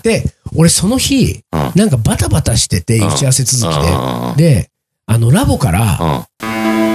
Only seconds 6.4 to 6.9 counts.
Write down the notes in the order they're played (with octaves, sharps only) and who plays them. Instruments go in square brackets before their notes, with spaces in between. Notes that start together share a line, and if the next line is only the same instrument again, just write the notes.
[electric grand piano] A2
E4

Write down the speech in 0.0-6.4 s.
で、俺その日、うん。なんかバタバタしてて、打ち合わせ続きうん。で。で、あの、ラボからうん。